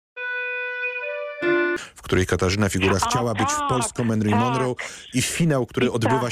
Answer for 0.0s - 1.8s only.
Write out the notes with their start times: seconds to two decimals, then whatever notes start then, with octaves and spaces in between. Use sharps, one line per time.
0.17 B4
1.03 D5
1.42 D4 F4 E5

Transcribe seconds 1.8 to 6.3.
w której Katarzyna Figura A, chciała być w tak, polską Marilyn tak. Monroe i finał, który I odbywa tak.